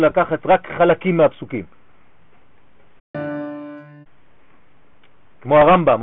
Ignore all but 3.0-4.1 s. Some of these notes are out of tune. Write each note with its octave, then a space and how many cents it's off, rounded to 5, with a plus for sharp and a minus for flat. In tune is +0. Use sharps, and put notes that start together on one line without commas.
D3 +0 D5 +0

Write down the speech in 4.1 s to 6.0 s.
כמו הרמב"ם,